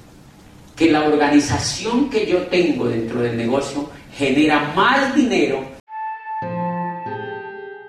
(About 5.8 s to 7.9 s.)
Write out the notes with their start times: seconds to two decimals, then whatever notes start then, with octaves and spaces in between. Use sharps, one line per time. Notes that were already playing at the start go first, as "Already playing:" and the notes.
5.89 A5
6.42 F3
7.06 G4 G#4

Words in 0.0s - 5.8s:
que la organización que yo tengo dentro del negocio genera más dinero